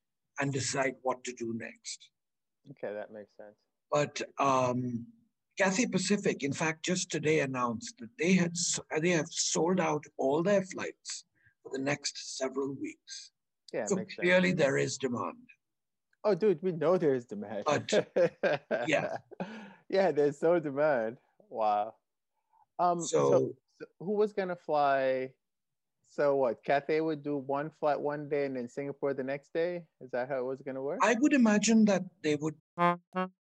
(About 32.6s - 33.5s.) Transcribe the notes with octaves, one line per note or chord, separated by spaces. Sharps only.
F3
F#3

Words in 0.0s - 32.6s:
and decide what to do next. Okay, that makes sense. But um, Cathay Pacific, in fact, just today announced that they had they have sold out all their flights for the next several weeks. Yeah, so clearly sense. there is demand. Oh, dude, we know there's demand. But, yeah. yeah, there's so demand. Wow. Um, so, So- so who was gonna fly? So what? Cathay would do one flight one day and then Singapore the next day. Is that how it was gonna work? I would imagine that they would